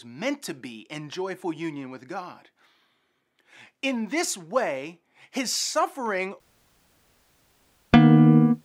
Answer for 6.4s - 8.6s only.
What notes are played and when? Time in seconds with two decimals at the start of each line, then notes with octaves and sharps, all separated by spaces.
7.94 D#3 A#3 B3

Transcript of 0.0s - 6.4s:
meant to be in joyful union with God. In this way, his suffering